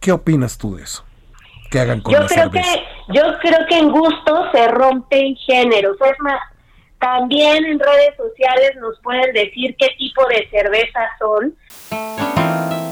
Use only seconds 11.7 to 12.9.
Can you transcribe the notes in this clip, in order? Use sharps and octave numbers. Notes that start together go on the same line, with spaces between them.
A3
B3 C#4 D4 G4 C#5
E3 A3 A#3 C4 D#4 F4
E5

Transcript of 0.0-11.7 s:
¿Qué opinas tú de eso? Que hagan con Yo la creo cerveza. que yo creo que en gusto se rompen géneros. Es más, También en redes sociales nos pueden decir qué tipo de cervezas son,